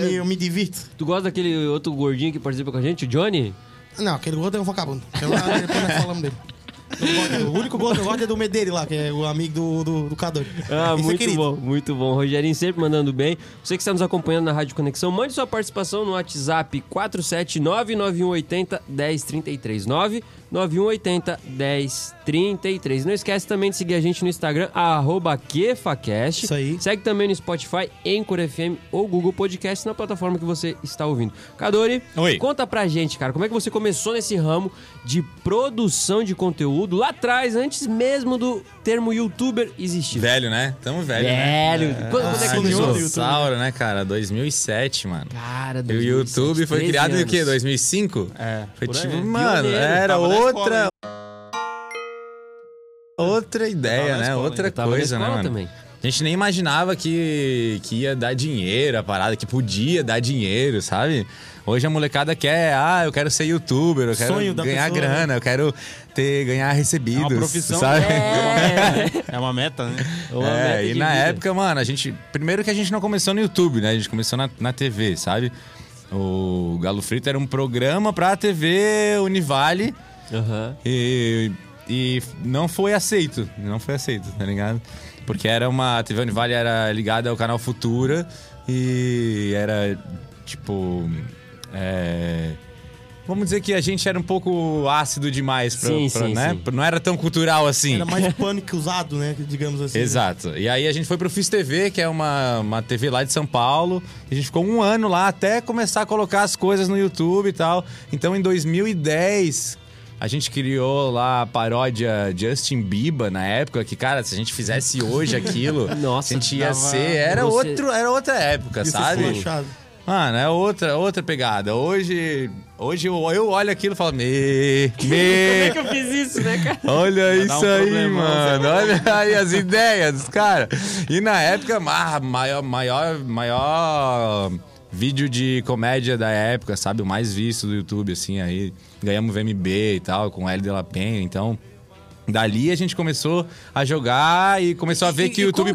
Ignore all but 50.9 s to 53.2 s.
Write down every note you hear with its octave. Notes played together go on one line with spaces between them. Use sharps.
G#2
A#3 A5 C6
A#4 C7